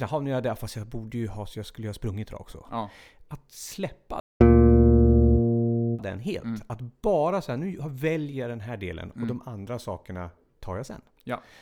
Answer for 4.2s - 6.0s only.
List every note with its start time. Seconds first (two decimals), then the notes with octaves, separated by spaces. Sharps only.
4.41 D2 A#2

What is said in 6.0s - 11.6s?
den helt. Mm. Att bara så här, nu väljer jag den här delen Mm. och de andra sakerna tar jag sen. Ja.